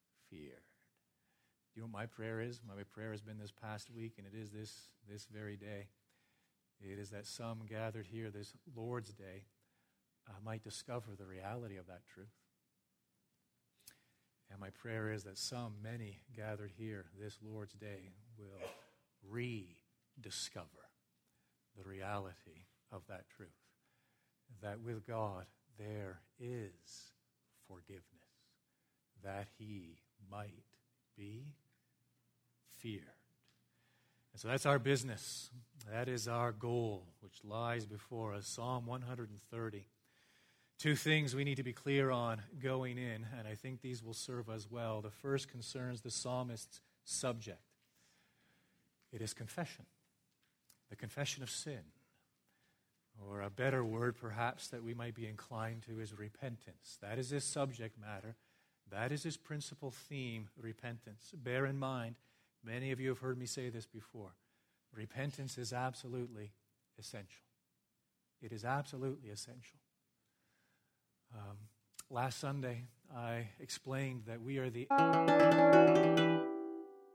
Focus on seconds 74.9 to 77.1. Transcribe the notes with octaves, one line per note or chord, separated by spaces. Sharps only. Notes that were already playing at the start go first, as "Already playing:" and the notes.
Already playing: C#4
E3
E3
C#4 D4
E3 E4
D4
C#4
E3 F#4
E3
G4
E3
E3 B4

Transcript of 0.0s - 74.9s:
feared. You know what my prayer is? My prayer has been this past week, and it is this, this very day. It is that some gathered here this Lord's Day uh, might discover the reality of that truth. And my prayer is that some, many gathered here this Lord's Day will rediscover the reality of that truth. That with God there is forgiveness, that He might be feared. And so that's our business. That is our goal, which lies before us. Psalm 130. Two things we need to be clear on going in, and I think these will serve us well. The first concerns the psalmist's subject it is confession, the confession of sin. Or a better word, perhaps, that we might be inclined to is repentance. That is his subject matter. That is his principal theme, repentance. Bear in mind, many of you have heard me say this before. Repentance is absolutely essential. It is absolutely essential. Um, last Sunday, I explained that we are the